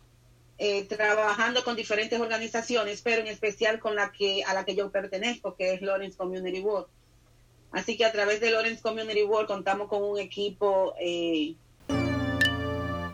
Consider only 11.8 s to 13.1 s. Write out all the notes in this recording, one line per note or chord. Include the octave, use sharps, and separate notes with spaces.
F2 A#2 C#4 D5
A6 F#7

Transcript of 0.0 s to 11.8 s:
eh, trabajando con diferentes organizaciones, pero en especial con la que a la que yo pertenezco, que es Lawrence Community World. Así que a través de Lawrence Community World contamos con un equipo eh,